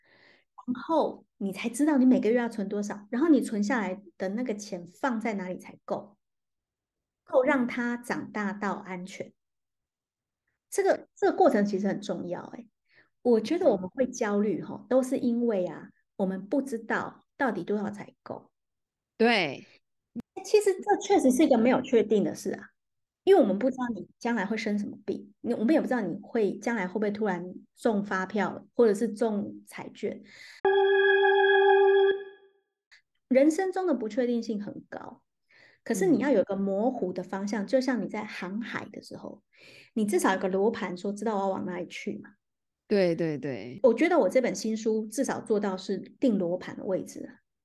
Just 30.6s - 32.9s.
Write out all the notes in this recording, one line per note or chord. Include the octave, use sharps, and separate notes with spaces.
G4 G#5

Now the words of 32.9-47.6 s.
人生中的不确定性很高。可是你要有个模糊的方向，嗯、就像你在航海的时候，你至少有个罗盘，说知道我要往哪里去嘛。对对对，我觉得我这本新书至少做到是定罗盘的位置，